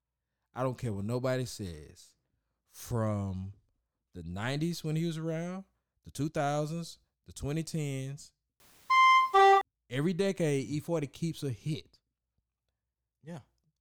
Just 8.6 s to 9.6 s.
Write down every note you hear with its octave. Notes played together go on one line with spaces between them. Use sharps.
C6
G4